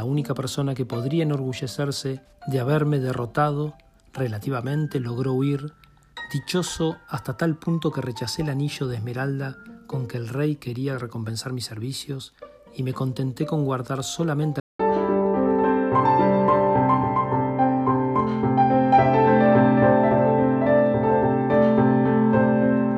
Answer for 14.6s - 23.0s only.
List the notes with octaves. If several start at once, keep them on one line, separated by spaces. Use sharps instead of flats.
G3 A4
G4
E4
G4
G3
A4
C4 G4
A4
A4
C4 C5
C3 C6
A5
G3
G3 C6
C3
C6
C3
C6
C3 A5
C4 G5
C3 C6
A3 C6
C3
G5
C4
G5
C3 E5
A4
A3 C5
D5
C3
D5
C3 C5
E5
C3 D5
C5
A4
C4
E5
A3 D5
C3
A4
C5
C3
A3 D5
C3
A3
C3 C5
C4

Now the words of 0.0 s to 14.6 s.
única persona que podría enorgullecerse de haberme derrotado relativamente, logró huir, dichoso hasta tal punto que rechacé el anillo de esmeralda con que el rey quería recompensar mis servicios y me contenté con guardar solamente